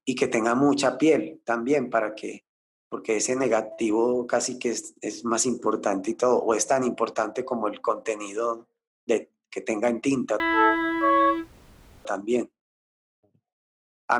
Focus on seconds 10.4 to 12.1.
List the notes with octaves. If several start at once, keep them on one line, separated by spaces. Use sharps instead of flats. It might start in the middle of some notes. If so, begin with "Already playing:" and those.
Already playing: E4
A4
C#5